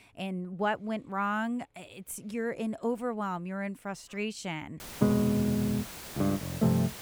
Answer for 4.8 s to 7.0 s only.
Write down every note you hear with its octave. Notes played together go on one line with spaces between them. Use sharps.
F1 D#2 B2 G#3
C#2 G2
F1
G2 C3 F3 A3